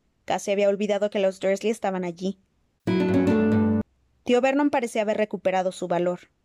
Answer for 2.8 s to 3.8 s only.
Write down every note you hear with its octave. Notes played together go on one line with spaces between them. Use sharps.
F#3 E4
D4
G2
C#4
A3 D4
G2